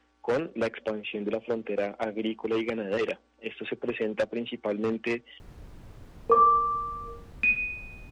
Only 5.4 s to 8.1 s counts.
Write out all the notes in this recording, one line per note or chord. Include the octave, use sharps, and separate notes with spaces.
A#4 D6
D#7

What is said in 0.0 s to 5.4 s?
con la expansión de la frontera agrícola y ganadera. Esto se presenta principalmente